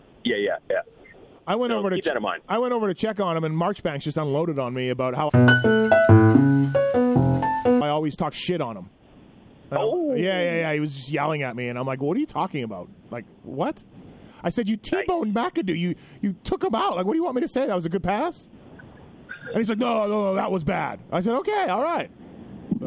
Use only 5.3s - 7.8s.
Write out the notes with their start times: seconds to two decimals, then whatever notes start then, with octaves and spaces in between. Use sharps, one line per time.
5.34 B2
5.48 F#6
5.64 A3
5.92 E5
6.09 A2
6.35 C#3
6.75 C#5
6.94 B3
7.16 F1
7.42 A5
7.65 B3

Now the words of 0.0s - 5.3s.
Yeah, yeah, yeah. I went So over to keep that in mind. I went over to check on him, and Marchbanks just unloaded on me about how